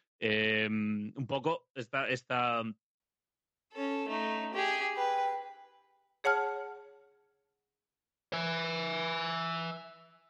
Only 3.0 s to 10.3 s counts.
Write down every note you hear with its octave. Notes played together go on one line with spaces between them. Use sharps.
C#4 A4
A3 D#4
G4 G#4
B4 G5
G#4 C#5 F#5 A5 F6
E5 G#5